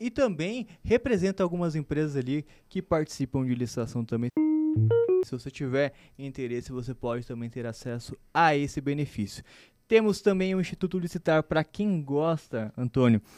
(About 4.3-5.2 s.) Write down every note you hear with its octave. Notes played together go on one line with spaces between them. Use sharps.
D#4
A2
A#4
F#4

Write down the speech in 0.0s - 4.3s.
E também representa algumas empresas ali que participam de licitação também.